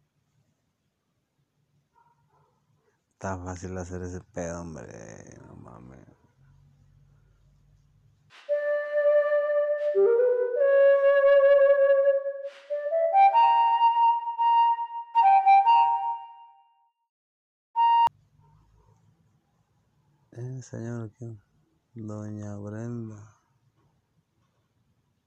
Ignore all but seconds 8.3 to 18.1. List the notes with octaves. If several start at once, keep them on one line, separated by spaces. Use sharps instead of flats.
D5
G4
A#4
B4
D5
C#5
D5
E5
G5
A#5
A#5
A#5
G5
G5
A#5
A#5